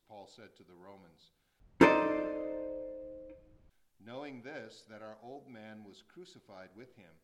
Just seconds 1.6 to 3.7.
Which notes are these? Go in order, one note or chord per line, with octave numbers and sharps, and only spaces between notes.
D#4 A4 C5 D5 D#5